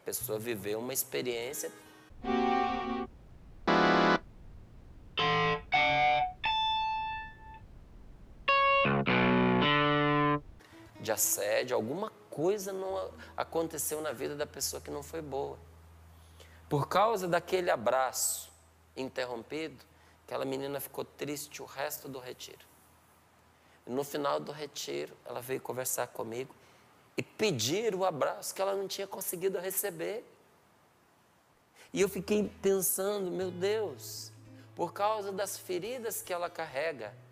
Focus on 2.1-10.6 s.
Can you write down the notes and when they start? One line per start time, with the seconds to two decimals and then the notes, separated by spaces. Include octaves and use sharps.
2.24 A#3 C4 F#4 G4
3.68 F3 G#3 B3 D4 E4 F#4
5.19 A4 C6
5.74 F#5 A5
6.45 A5
8.49 C#5
8.85 C#2
9.07 B1 B2
9.62 D3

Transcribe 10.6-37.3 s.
de assédio, alguma coisa não aconteceu na vida da pessoa que não foi boa. Por causa daquele abraço interrompido, aquela menina ficou triste o resto do retiro. no final do retiro, ela veio conversar comigo e pedir o abraço que ela não tinha conseguido receber. E eu fiquei pensando, meu Deus, por causa das feridas que ela carrega,